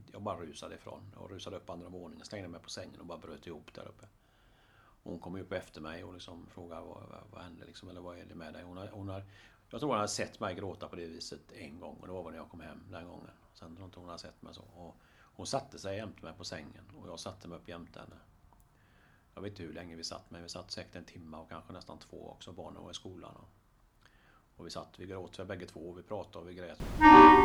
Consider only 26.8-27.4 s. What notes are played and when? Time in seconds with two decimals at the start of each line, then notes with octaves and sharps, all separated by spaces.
27.00 D#4
27.03 D4
27.07 B3
27.10 F#4
27.14 G4